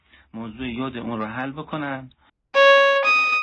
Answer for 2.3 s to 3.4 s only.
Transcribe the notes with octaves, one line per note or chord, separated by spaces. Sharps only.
C#5
D#6